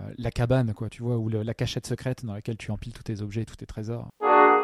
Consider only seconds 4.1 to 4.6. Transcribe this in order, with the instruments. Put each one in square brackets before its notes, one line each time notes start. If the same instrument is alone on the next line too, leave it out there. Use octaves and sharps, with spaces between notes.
[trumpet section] A#3 D4 F#4 G#4